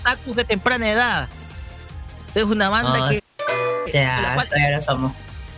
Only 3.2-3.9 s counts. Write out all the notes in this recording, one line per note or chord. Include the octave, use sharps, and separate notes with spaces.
D5
B2 B3 D4 B4 E5